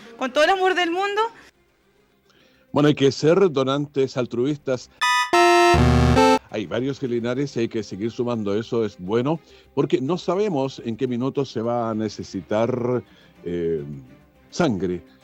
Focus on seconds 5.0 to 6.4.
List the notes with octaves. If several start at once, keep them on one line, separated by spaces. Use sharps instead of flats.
B5 D#6 A6
F4 A#5 E6
D#2 B2
C4 A4